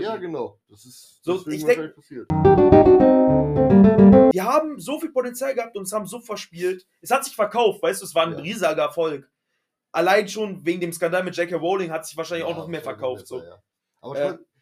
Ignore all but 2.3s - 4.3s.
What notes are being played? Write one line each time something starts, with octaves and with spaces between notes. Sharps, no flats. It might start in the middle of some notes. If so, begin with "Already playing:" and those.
Already playing: F#2 D#3
G4
D4 F#4
D#4 G4
D4 F#4
C4 D#4
D2 D3
A3 C4
G3 A#3
A3
G3 A#3
A3 C4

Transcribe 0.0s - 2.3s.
Ja, genau. Das ist So, ich denk- wahrscheinlich passiert.